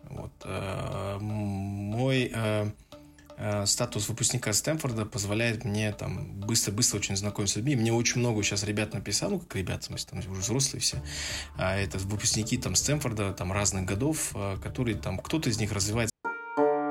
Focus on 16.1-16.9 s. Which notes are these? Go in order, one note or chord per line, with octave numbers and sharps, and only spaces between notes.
A#4
D3